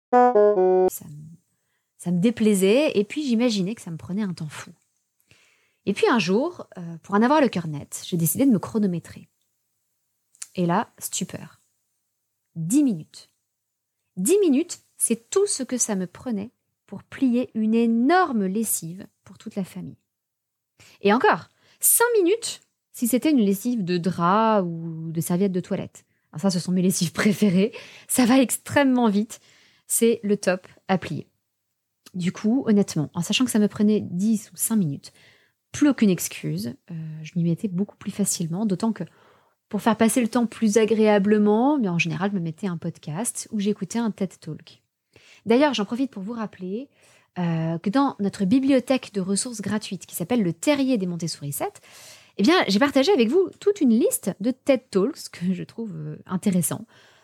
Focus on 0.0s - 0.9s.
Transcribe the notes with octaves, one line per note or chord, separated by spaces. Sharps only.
B3
G#3
F#3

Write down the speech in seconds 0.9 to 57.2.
ça me, déplaisait, et puis j'imaginais que ça me prenait un temps fou. Et puis un jour, euh, pour en avoir le cœur net, j'ai décidé de me chronométrer. Et là, stupeur. Dix minutes. 10 minutes, c'est tout ce que ça me prenait pour plier une énorme lessive pour toute la famille. Et encore, 5 minutes si c'était une lessive de drap ou de serviette de toilette. Ça, ce sont mes lessives préférées. Ça va extrêmement vite. C'est le top à plier. Du coup, honnêtement, en sachant que ça me prenait 10 ou 5 minutes, plus aucune excuse. Euh, je m'y mettais beaucoup plus facilement, d'autant que pour faire passer le temps plus agréablement, mais en général, je me mettais un podcast ou j'écoutais un TED Talk. D'ailleurs, j'en profite pour vous rappeler euh, que dans notre bibliothèque de ressources gratuites qui s'appelle le Terrier des Montessori 7, eh bien, j'ai partagé avec vous toute une liste de TED Talks que je trouve euh, intéressants